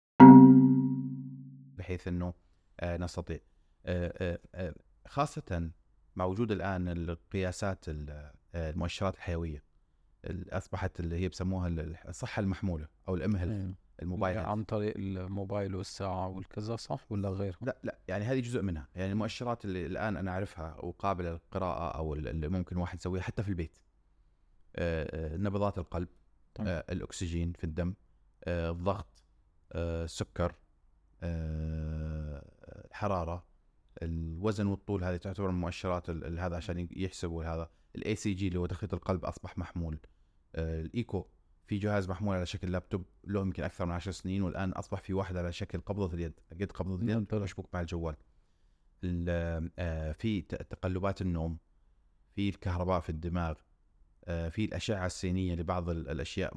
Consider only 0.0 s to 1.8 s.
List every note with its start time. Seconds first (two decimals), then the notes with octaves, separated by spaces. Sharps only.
0.20 C#3 G3 B3 C4 G4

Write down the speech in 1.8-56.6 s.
بحيث إنه آه نستطيع آه آه آه خاصة مع وجود الآن القياسات ال- آه، المؤشرات الحيوية ال- أصبحت اللي هي بسموها ال- الصحة المحمولة أو الام هيلث أيوة. الموبايل health. عن طريق الموبايل والساعة والكذا صح ولا غير لا لا يعني هذه جزء منها يعني المؤشرات اللي الآن أنا أعرفها وقابلة للقراءة أو اللي ممكن واحد يسويها حتى في البيت آه، آه، نبضات القلب طيب. آه، الأكسجين في الدم الضغط السكر الحرارة الوزن والطول هذه تعتبر من مؤشرات ال- ال- هذا عشان يحسبوا هذا ال ECG اللي هو تخطيط القلب أصبح محمول الإيكو في جهاز محمول على شكل لابتوب له يمكن أكثر من عشر سنين والآن أصبح في واحد على شكل قبضة اليد قد قبضة اليد نعم. مشبوك مع الجوال. ال- آه، في تقلبات النوم في الكهرباء في الدماغ آه، في الأشعة السينية لبعض ال- الأشياء